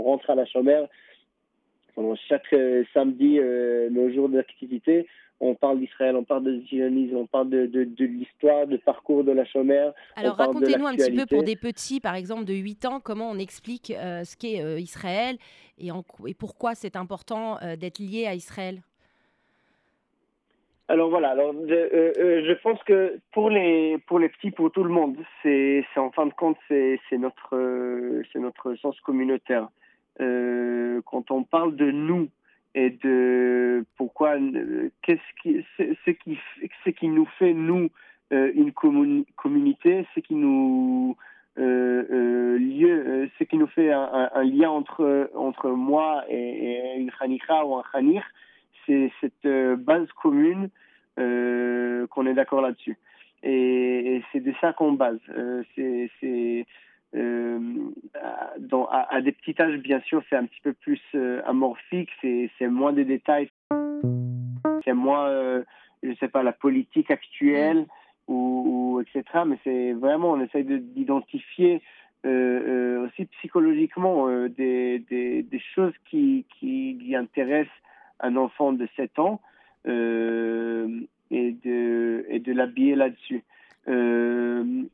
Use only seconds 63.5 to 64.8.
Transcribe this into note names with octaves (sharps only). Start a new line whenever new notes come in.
D4
B2
D#4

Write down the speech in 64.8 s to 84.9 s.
c'est moins, euh, je sais pas, la politique actuelle ou, ou etc. Mais c'est vraiment, on essaye d'identifier euh, aussi psychologiquement des, des, des, choses qui, qui, qui intéressent un enfant de 7 ans euh, et de, et de l'habiller là-dessus. Euh,